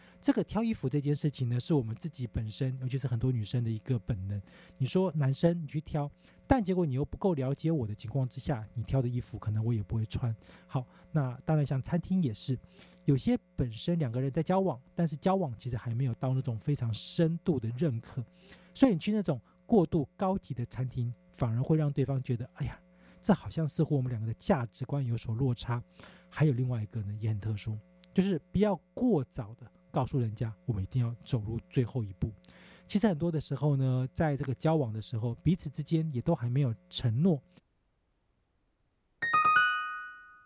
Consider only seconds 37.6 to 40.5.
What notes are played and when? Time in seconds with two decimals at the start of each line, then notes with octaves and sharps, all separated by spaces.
39.22 A#6
39.33 D#6
39.45 D#6
39.56 F#6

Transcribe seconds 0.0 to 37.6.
这个挑衣服这件事情呢，是我们自己本身，尤其是很多女生的一个本能。你说男生你去挑，但结果你又不够了解我的情况之下，你挑的衣服可能我也不会穿。好，那当然像餐厅也是，有些本身两个人在交往，但是交往其实还没有到那种非常深度的认可，所以你去那种过度高级的餐厅，反而会让对方觉得，哎呀。这好像似乎我们两个的价值观有所落差，还有另外一个呢，也很特殊，就是不要过早的告诉人家，我们一定要走入最后一步。其实很多的时候呢，在这个交往的时候，彼此之间也都还没有承诺，